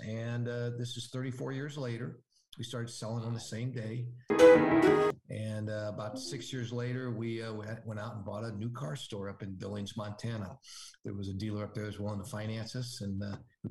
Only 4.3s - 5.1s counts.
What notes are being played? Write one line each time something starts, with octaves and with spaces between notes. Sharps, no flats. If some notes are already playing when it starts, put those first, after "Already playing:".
Already playing: D#3 E3 A3 G#4
E4 B4
D#3
E4
F#4
D#3 G#4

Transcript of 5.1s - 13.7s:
and uh, about six years later, we uh, went out and bought a new car store up in Billings, Montana. There was a dealer up there that was willing to finance us, and uh, we